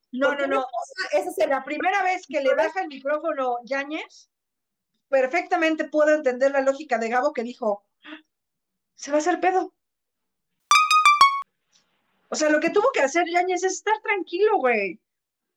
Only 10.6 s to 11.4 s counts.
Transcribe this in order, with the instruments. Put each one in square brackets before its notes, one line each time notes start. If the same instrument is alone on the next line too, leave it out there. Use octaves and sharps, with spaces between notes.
[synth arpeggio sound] D6
D#6
D#6
D6
C#6